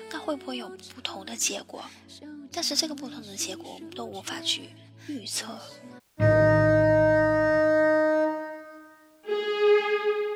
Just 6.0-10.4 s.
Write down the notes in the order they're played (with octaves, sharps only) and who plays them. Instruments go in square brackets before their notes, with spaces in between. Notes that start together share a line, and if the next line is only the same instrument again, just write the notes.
[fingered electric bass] A1 A2 D#3 [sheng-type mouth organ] D#4
[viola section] G#4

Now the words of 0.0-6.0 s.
那会不会有不同的结果？但是这个不同的结果我们都无法去预测，